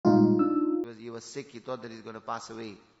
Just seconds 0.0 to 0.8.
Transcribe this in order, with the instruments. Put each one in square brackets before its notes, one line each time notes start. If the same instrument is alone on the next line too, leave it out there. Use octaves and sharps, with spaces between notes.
[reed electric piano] A#2 G3 G#3 [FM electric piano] D#4 F4
[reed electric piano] D4 E6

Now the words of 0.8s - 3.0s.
was, he was sick, he thought that he's going to pass away.